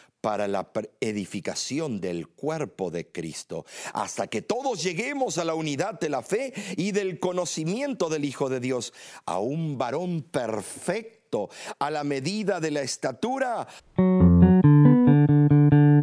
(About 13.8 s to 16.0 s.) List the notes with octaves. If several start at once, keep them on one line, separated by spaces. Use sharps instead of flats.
F#3
F2
F#3
D3
B3
D3
D3
D3
D3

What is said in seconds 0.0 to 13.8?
para la edificación del cuerpo de Cristo, hasta que todos lleguemos a la unidad de la fe y del conocimiento del Hijo de Dios, a un varón a la medida de la estatura